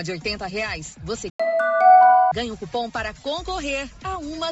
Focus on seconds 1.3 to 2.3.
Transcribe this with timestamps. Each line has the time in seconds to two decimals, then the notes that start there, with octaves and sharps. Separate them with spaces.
1.39 E5
1.59 D6 F#6
1.81 F#5
2.01 B5 F#6